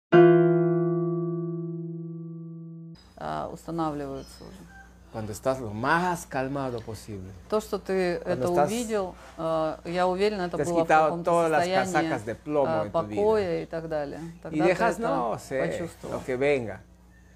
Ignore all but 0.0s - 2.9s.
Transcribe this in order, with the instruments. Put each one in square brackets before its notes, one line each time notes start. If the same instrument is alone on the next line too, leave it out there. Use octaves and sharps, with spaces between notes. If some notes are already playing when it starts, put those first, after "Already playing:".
[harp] E3 F4 F5 G6